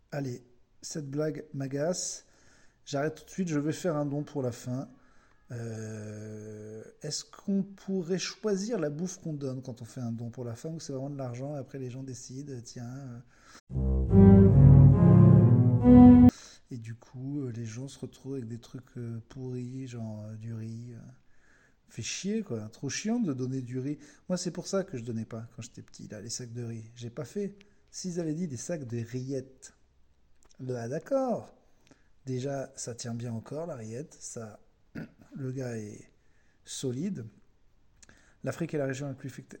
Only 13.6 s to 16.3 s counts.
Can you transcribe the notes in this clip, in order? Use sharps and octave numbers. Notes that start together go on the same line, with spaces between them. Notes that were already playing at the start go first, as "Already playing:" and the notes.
C2
G#1 F2 G3
B1 E2 G2 C#3
D2 A2 C#3 F3 G#3
A1 B2
F#1 C#2 G#2 B3